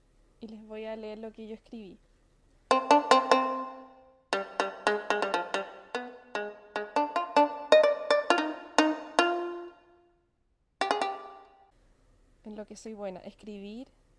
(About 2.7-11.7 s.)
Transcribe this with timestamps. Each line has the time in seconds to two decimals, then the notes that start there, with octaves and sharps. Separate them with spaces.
2.71 C4
2.91 D4
3.11 C4
3.31 C4
4.33 G3
4.60 G3
4.87 G#3
5.10 G#3
5.22 G3
5.34 F3
5.54 G3
5.95 B3
6.35 G#3
6.76 G#3
6.96 D4
7.16 F4
7.36 D4
7.72 D#5
7.83 D5
8.10 D5
8.30 F4
8.38 D#4
8.78 D#4
9.19 F4
10.81 G4
10.91 G#4
11.01 G4